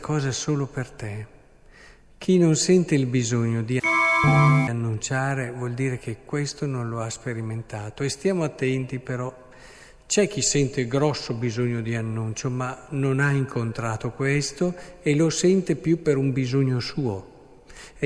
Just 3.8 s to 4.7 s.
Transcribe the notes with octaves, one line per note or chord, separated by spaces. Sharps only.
E4 C6 D6 C#7
D3 C4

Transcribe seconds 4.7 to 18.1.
annunciare vuol dire che questo non lo ha sperimentato e stiamo attenti però. C'è chi sente grosso bisogno di annuncio ma non ha incontrato questo e lo sente più per un bisogno suo. E